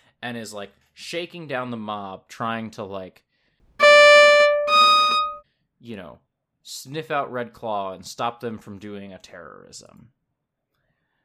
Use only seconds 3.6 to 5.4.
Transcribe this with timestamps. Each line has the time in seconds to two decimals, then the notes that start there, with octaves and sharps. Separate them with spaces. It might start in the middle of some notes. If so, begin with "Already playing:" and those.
3.81 D5
4.70 D#6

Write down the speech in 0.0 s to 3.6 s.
and is like shaking down the mob trying to like